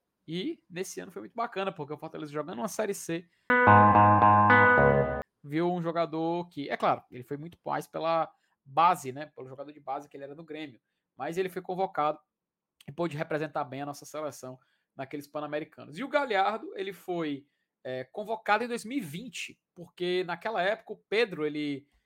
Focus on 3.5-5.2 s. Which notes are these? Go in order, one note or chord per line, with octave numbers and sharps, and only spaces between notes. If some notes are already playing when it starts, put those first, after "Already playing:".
Already playing: B3
G#2
G#2
G#2
B3
C#2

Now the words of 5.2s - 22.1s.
viu um jogador que, é claro, ele foi muito mais pela base, né? Pelo jogador de base que ele era no Grêmio. Mas ele foi convocado e pôde representar bem a nossa seleção naqueles Pan-Americanos. E o Galhardo, ele foi é, convocado em 2020, porque naquela época o Pedro, ele,